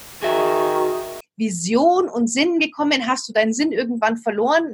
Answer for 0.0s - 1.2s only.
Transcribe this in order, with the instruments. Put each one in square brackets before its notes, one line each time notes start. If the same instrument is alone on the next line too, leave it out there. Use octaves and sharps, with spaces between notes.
[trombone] D#3 [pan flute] F#4 [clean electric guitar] G#4 E5